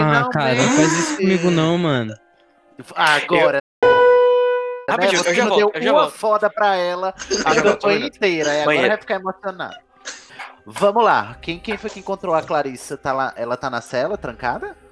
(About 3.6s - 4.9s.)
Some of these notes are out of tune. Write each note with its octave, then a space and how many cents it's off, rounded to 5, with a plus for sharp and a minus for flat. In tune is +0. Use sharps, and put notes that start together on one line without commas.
B4 -5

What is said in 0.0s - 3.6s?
Ah, cara, não faz isso comigo não, mano. Agora, Eu- né?